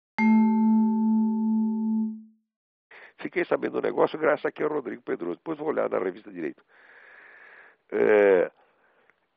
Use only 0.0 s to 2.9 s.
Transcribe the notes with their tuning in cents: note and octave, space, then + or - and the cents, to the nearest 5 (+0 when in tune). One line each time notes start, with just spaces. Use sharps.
A3 +0 G4 -15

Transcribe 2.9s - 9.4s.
Fiquei sabendo do negócio graças aqui ao Rodrigo Pedroso. Depois vou olhar na revista direito. É, e